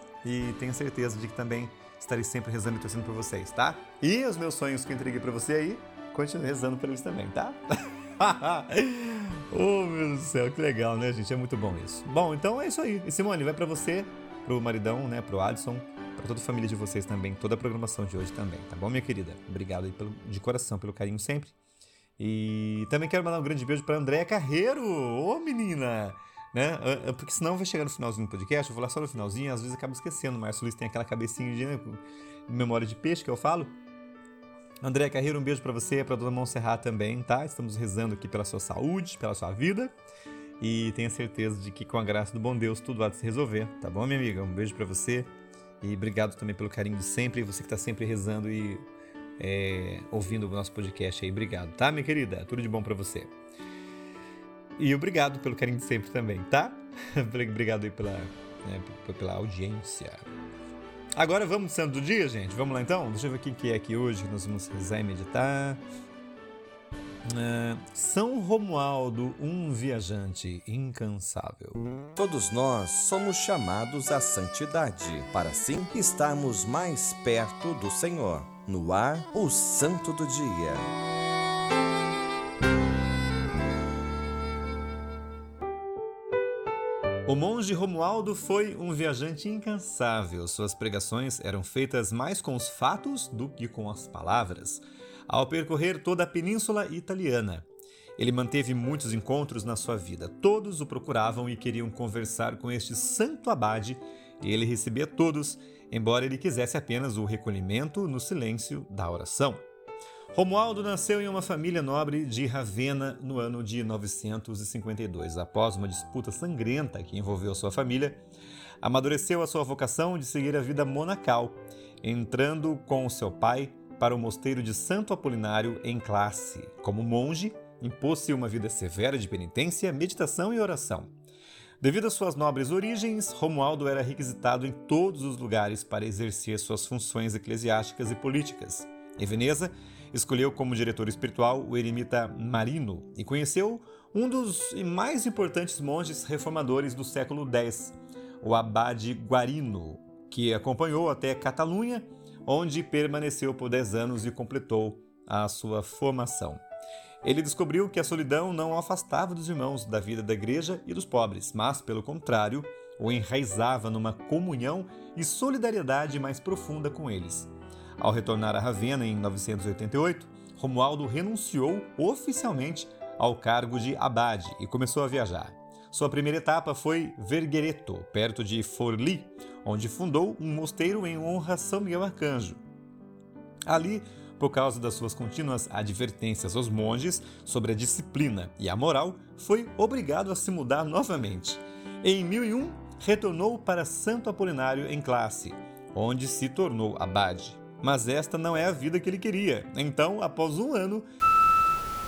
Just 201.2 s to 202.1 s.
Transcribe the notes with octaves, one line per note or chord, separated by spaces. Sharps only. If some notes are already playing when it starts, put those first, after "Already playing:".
E6